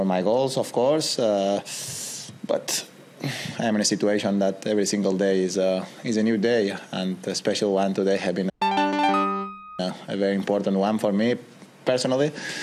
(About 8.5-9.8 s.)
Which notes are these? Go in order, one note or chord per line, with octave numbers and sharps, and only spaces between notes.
G3 A5
G5
D4 A5
D4
A5
G5
G3
D#6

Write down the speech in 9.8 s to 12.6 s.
a, a very important one for me personally.